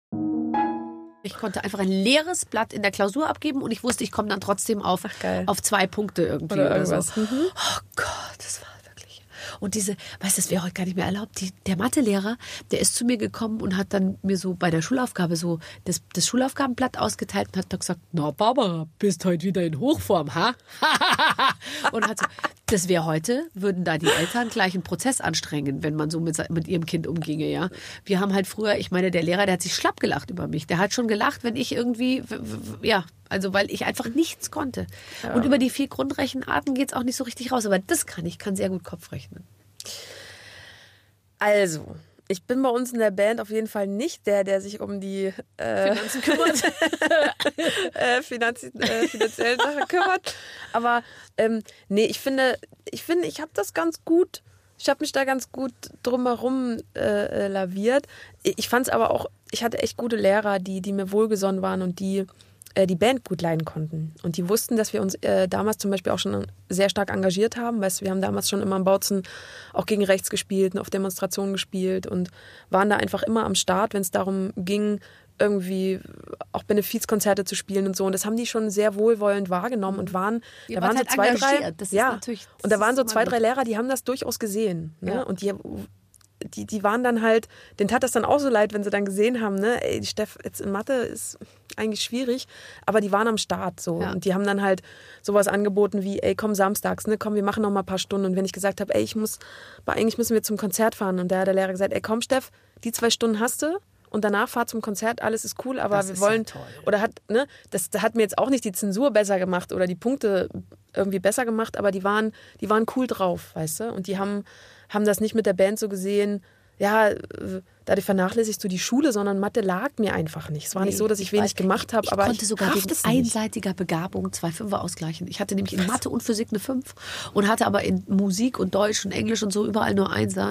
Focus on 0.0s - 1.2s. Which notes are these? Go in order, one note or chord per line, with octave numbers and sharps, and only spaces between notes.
G#2
A#3
E4 G#5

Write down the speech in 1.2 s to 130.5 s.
Ich konnte einfach ein leeres Blatt in der Klausur abgeben und ich wusste, ich komme dann trotzdem auf, geil. auf zwei Punkte irgendwie Oder oder, so. Mhm. Oh Gott, das war. Und diese, weißt du, das wäre heute gar nicht mehr erlaubt. Die, der Mathelehrer, der ist zu mir gekommen und hat dann mir so bei der Schulaufgabe so das, das Schulaufgabenblatt ausgeteilt und hat dann gesagt, na Barbara, bist heute wieder in Hochform, ha? und hat so, das wäre heute, würden da die Eltern gleich einen Prozess anstrengen, wenn man so mit, mit ihrem Kind umginge, ja. Wir haben halt früher, ich meine, der Lehrer, der hat sich schlapp gelacht über mich. Der hat schon gelacht, wenn ich irgendwie, ja, also weil ich einfach nichts konnte. Und über die vier Grundrechenarten geht's auch nicht so richtig raus. Aber das kann ich, kann sehr gut Kopf rechnen. Also, ich bin bei uns in der Band auf jeden Fall nicht der, der sich um die äh, Finanzen kümmert. äh, Finanzi äh, finanziellen Sachen kümmert. Aber ähm, nee, ich finde, ich finde, ich habe das ganz gut. Ich habe mich da ganz gut drumherum äh, äh, laviert. Ich fand es aber auch, ich hatte echt gute Lehrer, die, die mir wohlgesonnen waren und die äh, die Band gut leiden konnten. Und die wussten, dass wir uns äh, damals zum Beispiel auch schon sehr stark engagiert haben. Weißt, wir haben damals schon immer im Bautzen auch gegen rechts gespielt und auf Demonstrationen gespielt und waren da einfach immer am Start, wenn es darum ging, irgendwie auch Benefizkonzerte zu spielen und so. Und das haben die schon sehr wohlwollend wahrgenommen und waren, Ihr da waren halt so zwei, drei, ja, und da waren so zwei, drei Lehrer, die haben das durchaus gesehen. Ne? Ja. Und die, die, die waren dann halt, denen tat das dann auch so leid, wenn sie dann gesehen haben, ne, ey, die Steff jetzt in Mathe ist eigentlich schwierig, aber die waren am Start so Ja. und die haben dann halt sowas angeboten wie, ey, komm samstags, ne, komm, wir machen noch mal ein paar Stunden und wenn ich gesagt habe, ey, ich muss, aber eigentlich müssen wir zum Konzert fahren und da hat der Lehrer gesagt, ey, komm, Steff, die zwei Stunden hast du und danach fahr zum Konzert, alles ist cool, aber Das wir ist ja wollen toll. oder hat, ne, das hat mir jetzt auch nicht die Zensur besser gemacht oder die Punkte irgendwie besser gemacht, aber die waren, die waren cool drauf, weißt du? Und die haben, haben das nicht mit der Band so gesehen, ja, äh, dadurch vernachlässigst du die Schule, sondern Mathe lag mir einfach nicht. Es war nicht so, dass ich wenig weiß, gemacht habe, ich aber konnte ich sogar wegen einseitiger Begabung zwei Fünfer ausgleichen. Ich hatte nämlich in Mathe und Physik eine Fünf und hatte aber in Musik und Deutsch und Englisch und so überall nur Einser.